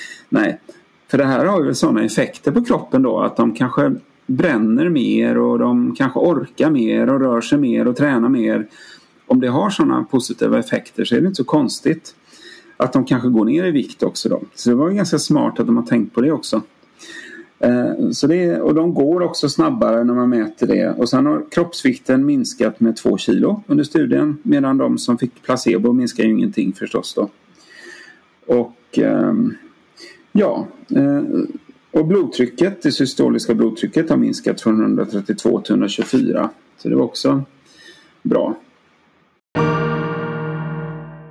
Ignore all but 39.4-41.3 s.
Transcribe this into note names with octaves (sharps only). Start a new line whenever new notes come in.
A#1 D#3 A#4 D6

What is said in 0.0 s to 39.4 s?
Nej, för det här har ju sådana effekter på kroppen då att de kanske bränner mer och de kanske orkar mer och rör sig mer och tränar mer. Om det har sådana positiva effekter så är det inte så konstigt att de kanske går ner i vikt också då. Så det var ganska smart att de har tänkt på det också. Eh, så det, och de går också snabbare när man mäter det. Och sen har kroppsvikten minskat med två kilo under studien. Medan de som fick placebo minskar ju ingenting förstås då. Och ehm, ja, eh, och blodtrycket, det systoliska blodtrycket har minskat från 132 till 124. Så det var också bra.